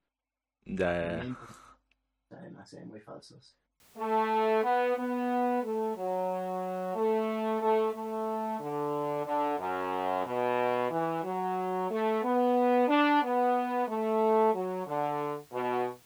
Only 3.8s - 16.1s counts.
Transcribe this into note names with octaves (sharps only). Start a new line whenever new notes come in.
A3
B3
B3
A3
F#3
A3
A3
A3
D3
D3
F#2
B2
E3
F#3
A3
B3
D4
B3
A3
F#3
D3
B2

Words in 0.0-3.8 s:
ya, ya. Muy- No sé, muy falsos